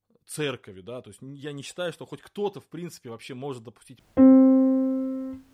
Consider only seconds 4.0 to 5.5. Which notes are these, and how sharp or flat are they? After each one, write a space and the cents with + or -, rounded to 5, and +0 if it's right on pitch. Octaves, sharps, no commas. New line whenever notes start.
C4 +10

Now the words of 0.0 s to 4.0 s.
церковью, да, то есть я не считаю, что хоть кто-то, в принципе, вообще может допустить